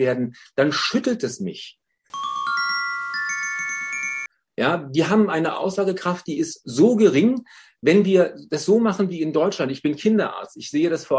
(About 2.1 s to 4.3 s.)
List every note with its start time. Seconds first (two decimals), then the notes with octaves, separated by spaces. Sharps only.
2.14 C#6
2.24 D6
2.36 C#6
2.47 F6
2.57 B6
2.69 B6
3.14 A6
3.29 C#7
3.43 C#7
3.59 C#7
3.69 C#7
3.81 C#7
3.93 D7
4.03 C#7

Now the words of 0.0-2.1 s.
werden, dann schüttelt es mich.